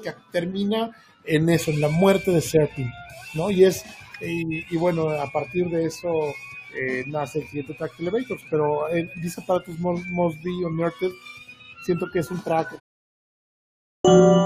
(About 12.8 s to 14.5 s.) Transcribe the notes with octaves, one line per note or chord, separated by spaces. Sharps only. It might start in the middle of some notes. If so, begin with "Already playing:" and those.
F3 G3 F#4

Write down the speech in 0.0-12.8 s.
que termina en eso, en la muerte de Serpin, ¿no? Y es y, bueno, a partir de eso eh, nace el siguiente track de Elevators. Pero eh, dice para tus Must Be Unearthed, siento que es un track